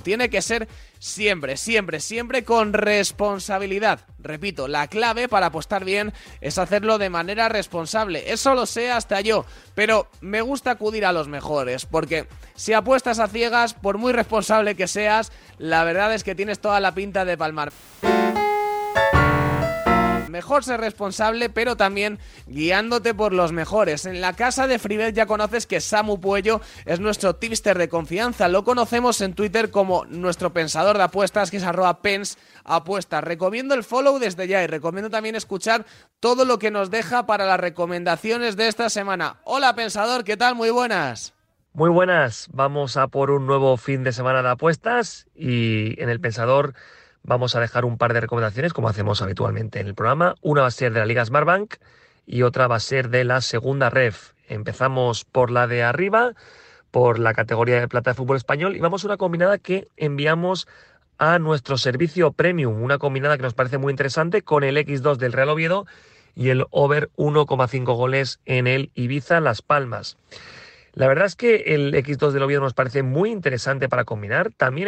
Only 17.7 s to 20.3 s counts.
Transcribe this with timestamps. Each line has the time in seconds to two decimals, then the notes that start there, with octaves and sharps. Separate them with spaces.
18.03 G3 A3 F4 F#4
18.36 G#4
18.95 C#5 E5 A5 A6
19.13 F1 D3 C#6 F6 B6
19.62 E5
19.86 B1 A#3 F4 E6 B6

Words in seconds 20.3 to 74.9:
Mejor ser responsable, pero también guiándote por los mejores. En la casa de Freebet ya conoces que Samu Puello es nuestro tipster de confianza. Lo conocemos en Twitter como nuestro pensador de apuestas, que es arroba pens apuestas. Recomiendo el follow desde ya y recomiendo también escuchar todo lo que nos deja para las recomendaciones de esta semana. Hola pensador, ¿qué tal? Muy buenas. Muy buenas, vamos a por un nuevo fin de semana de apuestas y en el pensador vamos a dejar un par de recomendaciones como hacemos habitualmente en el programa. Una va a ser de la Liga Smartbank y otra va a ser de la segunda ref. Empezamos por la de arriba, por la categoría de plata de fútbol español y vamos a una combinada que enviamos a nuestro servicio premium, una combinada que nos parece muy interesante con el X2 del Real Oviedo y el over 1,5 goles en el Ibiza Las Palmas. La verdad es que el X2 del Oviedo nos parece muy interesante para combinar, también